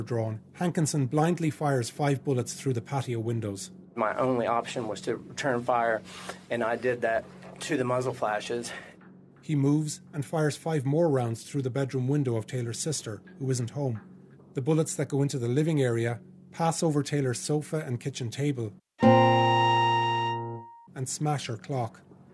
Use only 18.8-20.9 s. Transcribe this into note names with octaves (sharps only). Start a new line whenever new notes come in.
A#2 C4 A#5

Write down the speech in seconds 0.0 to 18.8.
drawn, Hankison blindly fires five bullets through the patio windows. My only option was to return fire, and I did that to the muzzle flashes. He moves and fires five more rounds through the bedroom window of Taylor's sister, who isn't home. The bullets that go into the living area pass over Taylor's sofa and kitchen table